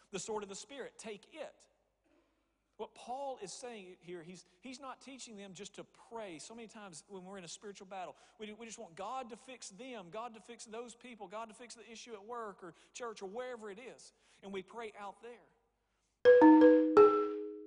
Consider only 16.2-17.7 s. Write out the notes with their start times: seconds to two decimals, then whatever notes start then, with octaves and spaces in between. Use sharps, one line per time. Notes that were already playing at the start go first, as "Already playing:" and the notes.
16.25 B4
16.42 D#4
16.61 B4
16.97 G#4